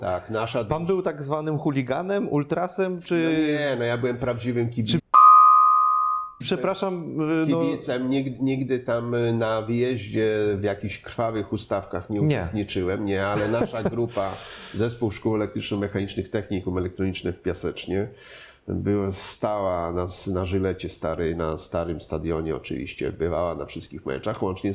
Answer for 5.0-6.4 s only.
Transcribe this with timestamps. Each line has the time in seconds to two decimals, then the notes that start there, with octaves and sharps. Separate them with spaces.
5.14 C6 D6 D#6